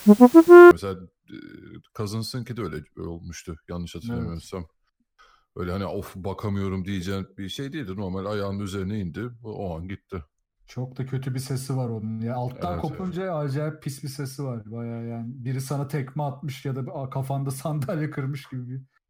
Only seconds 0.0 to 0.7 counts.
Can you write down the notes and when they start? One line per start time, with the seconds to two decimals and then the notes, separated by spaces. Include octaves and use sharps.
0.06 G#3
0.20 B3
0.34 E4
0.48 F4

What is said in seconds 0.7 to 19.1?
Mesela e, Cousins'ınki de öyle olmuştu yanlış hatırlamıyorsam. Öyle hani of bakamıyorum diyeceğin bir şey değildi. Normal ayağının üzerine indi. O an gitti. Çok da kötü bir sesi var onun. Ya alttan Evet, kopunca acayip pis bir sesi var. Bayağı yani biri sana tekme atmış ya da kafanda sandalye kırmış gibi bir